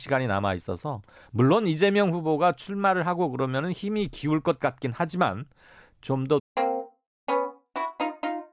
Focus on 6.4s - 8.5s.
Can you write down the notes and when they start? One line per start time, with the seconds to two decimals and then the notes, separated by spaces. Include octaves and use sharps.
6.57 A#3 C4
7.28 B3 C#4
7.76 E4 F#4
8.00 D#4 F4
8.23 D#4 F4